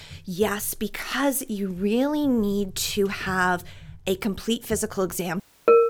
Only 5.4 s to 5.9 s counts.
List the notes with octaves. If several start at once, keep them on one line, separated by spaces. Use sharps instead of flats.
A#4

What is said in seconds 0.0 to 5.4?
Yes, because you really need to have a complete physical exam.